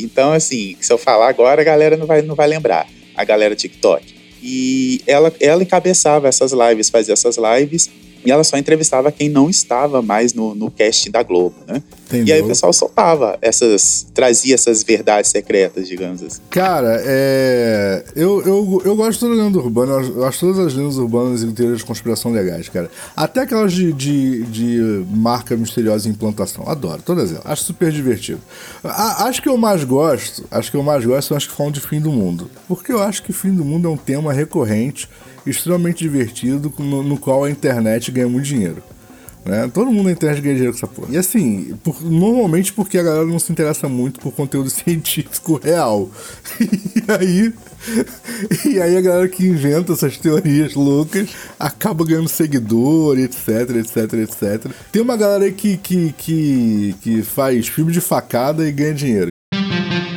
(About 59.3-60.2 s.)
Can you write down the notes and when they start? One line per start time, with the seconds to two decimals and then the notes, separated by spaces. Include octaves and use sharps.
59.53 G3
59.71 F3
59.91 F3